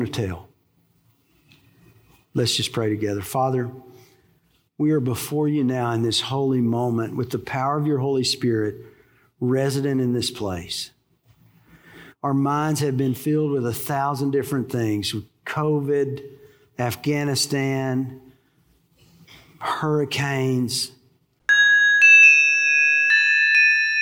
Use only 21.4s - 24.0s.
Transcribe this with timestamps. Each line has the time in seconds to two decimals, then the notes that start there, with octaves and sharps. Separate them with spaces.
21.49 G#6
22.02 E7
22.23 D#7
23.10 A6
23.55 D#7